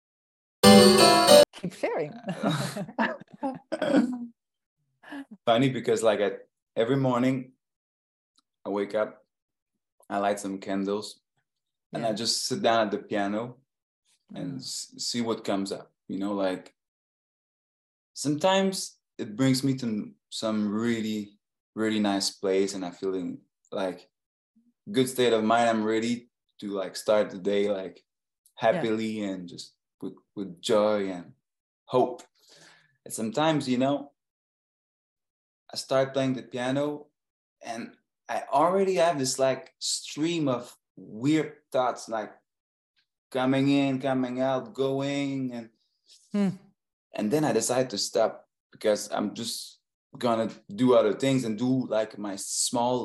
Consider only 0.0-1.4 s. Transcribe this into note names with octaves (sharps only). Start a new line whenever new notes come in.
G3 G#3 B4 D5 A5 C6
F#4 G#4
C#4 E4 F4 A5
B3 C#4 D4 D#5 F#5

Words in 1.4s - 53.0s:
keep sharing. Funny because, like, at every morning, I wake up, I light some candles, and. I just sit down at the piano and mm. see what comes up you know like sometimes it brings me to some really really nice place and i feel in like good state of mind i'm ready to like start the day like happily yeah. and just with, with joy and hope and sometimes you know i start playing the piano and i already have this like stream of weird thoughts like coming in, coming out, going, and hmm. and then I decided to stop because I'm just gonna do other things and do like my small